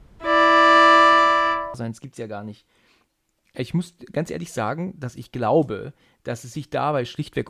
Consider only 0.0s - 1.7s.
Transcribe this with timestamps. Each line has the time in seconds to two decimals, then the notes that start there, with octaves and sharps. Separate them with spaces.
0.25 E4 D5